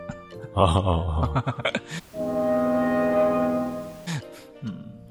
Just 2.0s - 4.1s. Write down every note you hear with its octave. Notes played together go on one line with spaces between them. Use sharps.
E2 G#2 B2 G#3 C4 D#5